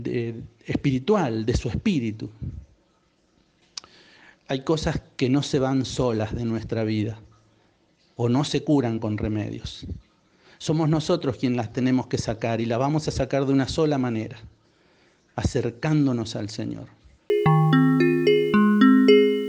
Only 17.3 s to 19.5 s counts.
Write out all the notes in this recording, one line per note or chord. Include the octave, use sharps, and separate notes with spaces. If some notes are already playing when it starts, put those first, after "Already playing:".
Already playing: F4 G#4
D#3
C4
F4
G#4
G#3
C4
G#4